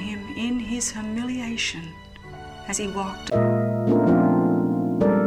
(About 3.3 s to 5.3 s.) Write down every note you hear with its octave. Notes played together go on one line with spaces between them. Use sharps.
A#2 G#3 F4 A#4 D#5 E5
A3 B3 C#4 D4 F4 A#4
F3 G#3 C4 D4 D#4 F4
G3 G#3 A4 A#4 D5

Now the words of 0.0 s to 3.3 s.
him in his humiliation as he walked